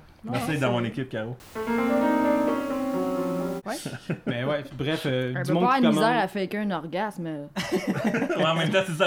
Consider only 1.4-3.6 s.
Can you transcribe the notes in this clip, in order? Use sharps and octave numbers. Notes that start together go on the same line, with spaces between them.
A3
A#3
C4
D4
D#4
D4
C#4
C4
F#3
F3
G3